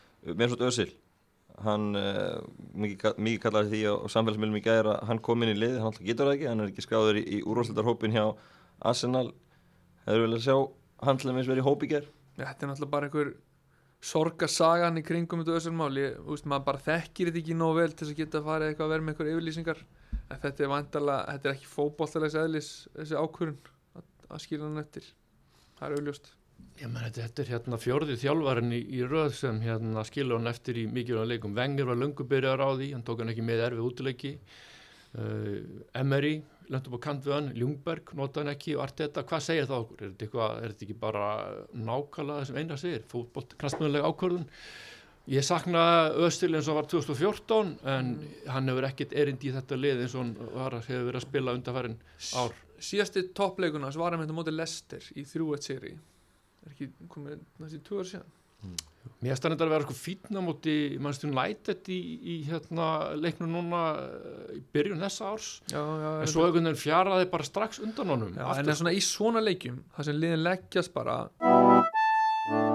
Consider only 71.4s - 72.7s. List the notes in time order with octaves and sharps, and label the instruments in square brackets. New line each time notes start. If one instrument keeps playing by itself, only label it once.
[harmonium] B2 G3 B3 E4 E5
E5
A5
A2 A3 D4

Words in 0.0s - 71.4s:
Mér svo Özil hann uh, mikið, mikið kallar því á, samfélagsmiðlum í gæðir að hann kom inn í lið hann alltaf getur það ekki, hann er ekki skráður í, í úrvarsleitarhópin hjá Arsenal hefur viljað sjá hann til dæmis verið í hóp í gær? Já, þetta er náttúrulega bara einhver sorgasagan í kringum þetta veist, maður bara þekkir þetta ekki nóg vel til þess að geta að fara eitthvað að vera með einhver yfirlýsingar. En þetta er vantarlega, þetta er ekki fótballtalegs eðlis þessi ákvörun að, að skýra hann eftir. Það er auðljóst Ég menn þetta, þetta er hérna fjórði þjálfarinn í, í röð sem hérna skilur hann eftir í mikilvægum leikum. Wenger var löngubyrjar á því, hann tók hann ekki með erfið útileiki. Uh, Emery, lent upp á kant við hann, Ljungberg nota hann ekki og allt þetta, hvað segir það okkur? Er þetta, er þetta ekki bara nákvæmlega það sem eina segir, fótbolt, knastmjöðulega ákvörðun? Ég sakna Östil eins og var 2014 en hann hefur ekkert erind í þetta lið eins og hann var, hefur verið að spila undarfærin ár. síðasti toppleikuna sem var hann með móti Lester í 3-1 seri er ekki komið næstu tvö ár síðan Mér stannir þetta að vera sko fínna móti mannstun United í, í hérna leiknum núna eh, í byrjun þessa árs. Já, já, en svo einhvern veginn fjaraði bara strax undan honum. Já, en svona í svona leikjum það sem liðin leggjast bara